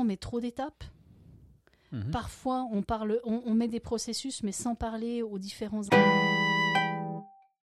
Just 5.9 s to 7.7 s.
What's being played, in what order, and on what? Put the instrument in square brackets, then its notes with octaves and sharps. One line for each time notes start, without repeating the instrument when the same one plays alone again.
[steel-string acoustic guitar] E3 G3 G#3 [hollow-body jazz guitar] G4 B4 F#5 [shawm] B5
[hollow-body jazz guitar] G5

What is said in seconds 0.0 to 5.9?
on met trop d'étapes. Mhm. Parfois on parle, on, met des processus, mais sans parler aux différents